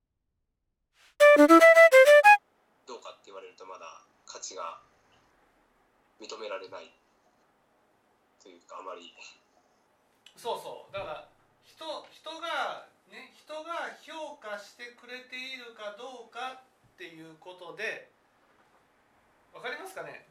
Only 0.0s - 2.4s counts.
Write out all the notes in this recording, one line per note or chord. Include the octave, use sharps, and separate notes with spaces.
D5
D4
E4
E5
E5
C5
D5
G#5